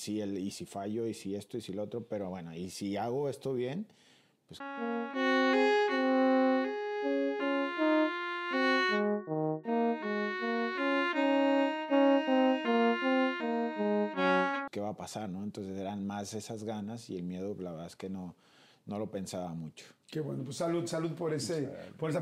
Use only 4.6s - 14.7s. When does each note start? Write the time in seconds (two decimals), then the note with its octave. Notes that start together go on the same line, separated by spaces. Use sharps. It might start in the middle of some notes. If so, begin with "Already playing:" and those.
Already playing: C#4
4.78 A#3
5.15 C4 F#4
5.53 G#4
5.90 C4 F#4
6.65 G#4
7.03 C#4
7.40 C#4 F4
7.78 D#4
8.52 C4 F#4
8.90 G#3
9.28 D#3
9.65 A#3 D#4
10.02 G#3 F#4
10.41 A#3
10.77 C#4 F4
11.14 C#4 D#4
11.90 C#4 D#4
12.27 C4
12.65 A#3 F4
13.02 C4
13.40 A#3 D#4
13.77 G#3
14.15 F#3 C#4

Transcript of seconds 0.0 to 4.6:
sí, el, y si fallo, y si esto, y si lo otro, pero bueno, y si hago esto bien, pues